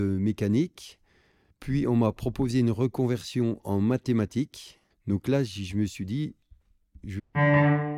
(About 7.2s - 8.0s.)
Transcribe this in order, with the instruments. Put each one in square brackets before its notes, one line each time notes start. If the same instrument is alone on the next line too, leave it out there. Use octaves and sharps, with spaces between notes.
[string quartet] D3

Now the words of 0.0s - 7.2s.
mécanique. Puis, on m'a proposé une reconversion en mathématiques. Donc là, je me suis dit, je